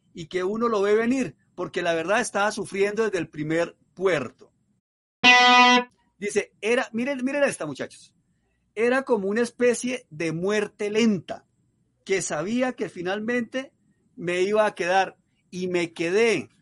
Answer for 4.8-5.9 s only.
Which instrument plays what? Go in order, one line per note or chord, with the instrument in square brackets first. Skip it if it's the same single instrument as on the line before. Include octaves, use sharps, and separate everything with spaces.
[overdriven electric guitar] B3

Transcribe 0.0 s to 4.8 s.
y que uno lo ve venir, porque la verdad estaba sufriendo desde el primer puerto.